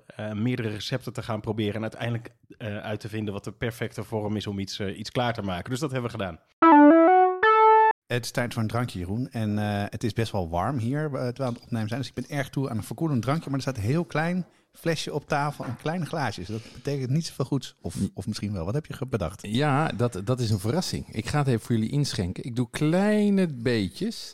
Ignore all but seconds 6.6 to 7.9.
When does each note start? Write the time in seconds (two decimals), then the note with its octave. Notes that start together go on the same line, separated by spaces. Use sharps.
6.62 E4
6.72 D4
6.90 E4
7.08 F#4
7.43 A4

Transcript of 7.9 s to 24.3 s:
Het is tijd voor een drankje, Jeroen. En eh, het is best wel warm hier eh, terwijl we aan het opnemen zijn. Dus ik ben erg toe aan een verkoelend drankje. Maar er staat een heel klein flesje op tafel en kleine glaasjes. Dat betekent niet zoveel goeds. Of, of misschien wel. Wat heb je bedacht? Ja, dat, dat is een verrassing. Ik ga het even voor jullie inschenken. Ik doe kleine beetjes.